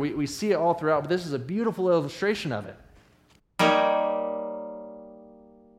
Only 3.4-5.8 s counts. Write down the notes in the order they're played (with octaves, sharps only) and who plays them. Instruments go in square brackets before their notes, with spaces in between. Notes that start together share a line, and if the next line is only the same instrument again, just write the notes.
[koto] G3 A#3 D#4 C#5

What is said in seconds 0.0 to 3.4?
We, we see it all throughout, but this is a beautiful illustration of it.